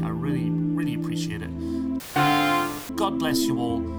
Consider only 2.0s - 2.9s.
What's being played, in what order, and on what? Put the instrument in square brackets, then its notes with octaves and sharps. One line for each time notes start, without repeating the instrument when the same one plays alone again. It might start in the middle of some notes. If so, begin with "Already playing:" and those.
[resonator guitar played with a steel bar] G#2 D3 F#5 [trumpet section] C4 F4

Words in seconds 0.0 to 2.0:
I really, really appreciate it.